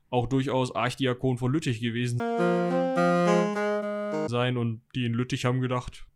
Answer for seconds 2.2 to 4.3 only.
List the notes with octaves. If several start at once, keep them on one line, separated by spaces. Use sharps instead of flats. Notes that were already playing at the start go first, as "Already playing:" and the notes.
Already playing: A#3
F3
C4
F3
G#3
G#3
G#3
D#3